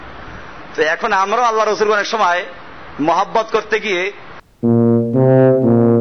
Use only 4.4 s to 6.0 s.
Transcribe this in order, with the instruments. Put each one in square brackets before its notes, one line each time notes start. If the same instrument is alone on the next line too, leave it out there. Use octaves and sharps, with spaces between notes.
[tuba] A#2
C3
A#2